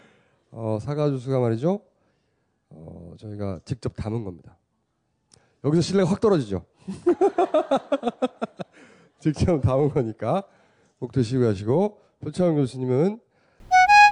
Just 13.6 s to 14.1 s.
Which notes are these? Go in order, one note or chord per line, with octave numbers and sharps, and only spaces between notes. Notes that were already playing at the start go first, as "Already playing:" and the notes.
F#5
G#5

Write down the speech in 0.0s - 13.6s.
어, 사과 주스가 말이죠. 어, 저희가 직접 담은 겁니다. 여기서 신뢰가 확 떨어지죠. 직접 담은 거니까 꼭 드시고 가시고 표창원 교수님은